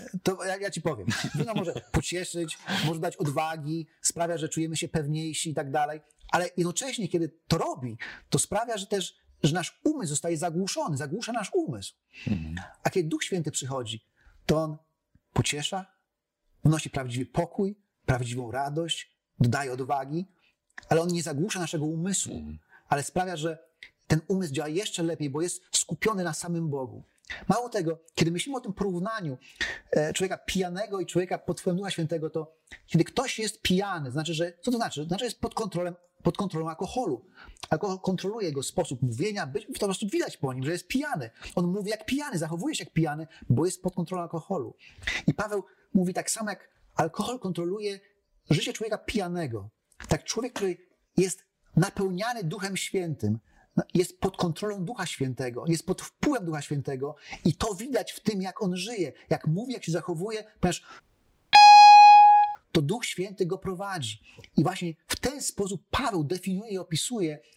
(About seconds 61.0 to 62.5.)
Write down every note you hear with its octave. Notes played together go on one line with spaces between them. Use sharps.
G#5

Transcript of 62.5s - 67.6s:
to Duch Święty go prowadzi. I właśnie w ten sposób Paweł definiuje i opisuje